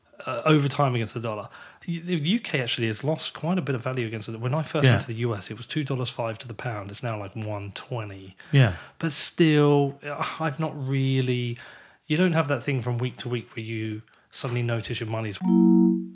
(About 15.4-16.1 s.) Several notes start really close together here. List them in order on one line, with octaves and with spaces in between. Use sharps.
F#3 A#3 E4